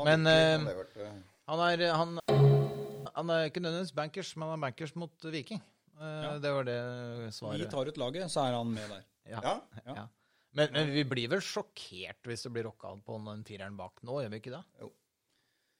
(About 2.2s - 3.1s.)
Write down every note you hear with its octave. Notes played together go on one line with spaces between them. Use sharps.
C#2 C4